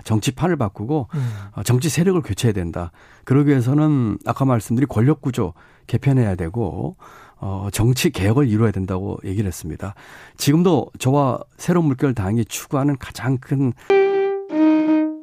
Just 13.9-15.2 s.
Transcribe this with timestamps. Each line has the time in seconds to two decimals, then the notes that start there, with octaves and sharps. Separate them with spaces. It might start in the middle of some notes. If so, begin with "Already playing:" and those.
Already playing: G4
14.52 D#4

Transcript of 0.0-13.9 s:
정치판을 바꾸고 음. 어, 정치 세력을 교체해야 된다. 그러기 위해서는 아까 말씀드린 권력 구조 개편해야 되고 어 정치 개혁을 이루어야 된다고 얘기를 했습니다. 지금도 저와 새로운 물결 당이 추구하는 가장 큰